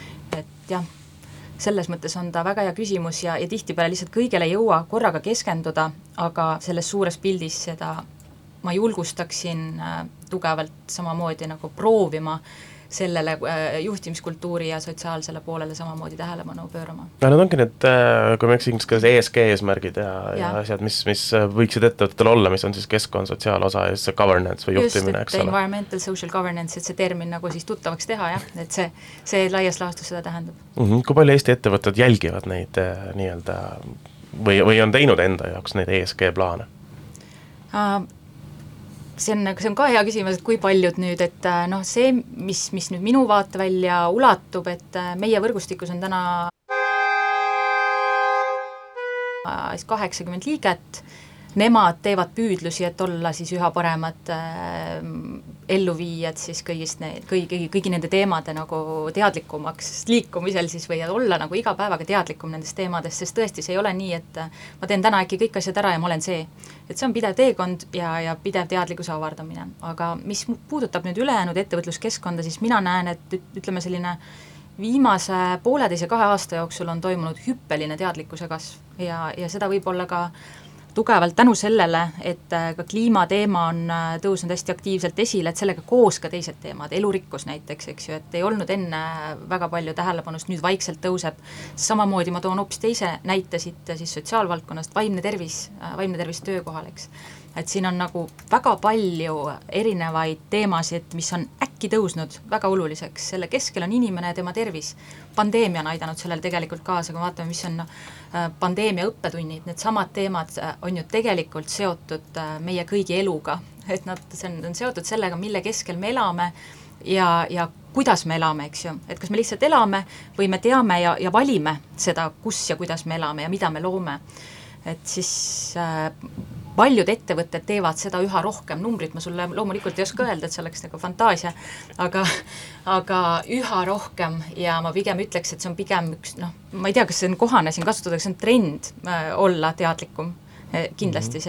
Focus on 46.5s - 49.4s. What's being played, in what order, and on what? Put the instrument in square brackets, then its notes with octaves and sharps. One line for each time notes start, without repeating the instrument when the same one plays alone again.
[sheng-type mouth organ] G#4 C5 G5
B4